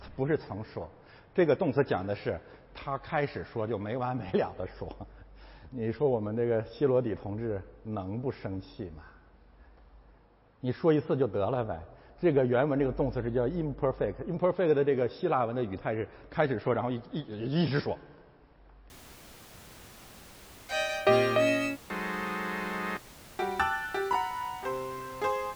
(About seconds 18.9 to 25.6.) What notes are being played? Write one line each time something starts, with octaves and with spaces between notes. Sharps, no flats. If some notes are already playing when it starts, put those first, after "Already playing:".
D5 D#5 G5
A#2 C4 G4 D#5 F6
C#4 D#5 E6
F#3 G#3 D#4 A4 C5
G3 F#4 G4
G5 A5 D6 E6 F#6 A6
G4
F#5 A#5 B5
C3 C5
G#4 C5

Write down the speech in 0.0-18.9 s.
不是曾说，这个动词讲的是。”他开始说就没完没了的说，你说我们这个希罗底同志能不生气吗？你说一次就得了呗。这个原文这个动词是叫 imperfect，imperfect 的这个希腊文的语态是开始说，然后一一一直说。